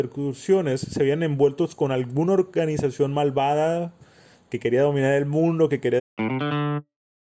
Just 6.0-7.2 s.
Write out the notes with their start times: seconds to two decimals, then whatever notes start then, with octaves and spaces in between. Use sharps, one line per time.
6.19 A2
6.30 C3
6.41 D3
6.51 D3